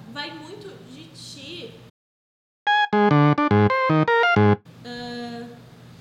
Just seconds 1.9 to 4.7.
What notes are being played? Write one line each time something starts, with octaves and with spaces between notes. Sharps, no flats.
G#5
G#3
D3
D4
G#2
C5
D#3
A#4
F5
G#2